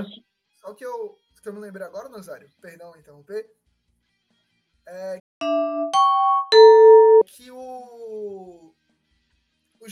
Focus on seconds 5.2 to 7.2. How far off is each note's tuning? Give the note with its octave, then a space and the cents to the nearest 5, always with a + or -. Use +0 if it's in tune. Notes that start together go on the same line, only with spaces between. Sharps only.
D4 +0 E5 +10
G5 -10 C#6 +0
A4 +5 A#5 +0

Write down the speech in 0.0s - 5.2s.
é só que eu, que eu me lembrei agora, Nazário, perdão interromper, é